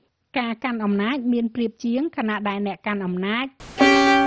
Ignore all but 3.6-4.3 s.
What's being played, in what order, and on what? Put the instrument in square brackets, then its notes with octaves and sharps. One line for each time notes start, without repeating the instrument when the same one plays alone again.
[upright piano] C#4 [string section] G4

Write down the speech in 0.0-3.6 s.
ការកាន់អំណាចមានប្រៀបជាងខណៈដែលអ្នកកាន់អំណាច